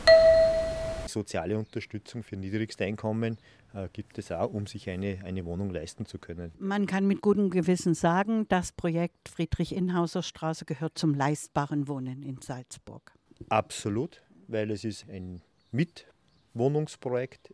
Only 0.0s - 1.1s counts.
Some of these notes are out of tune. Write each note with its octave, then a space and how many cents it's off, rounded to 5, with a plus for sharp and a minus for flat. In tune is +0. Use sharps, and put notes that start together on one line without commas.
E5 -20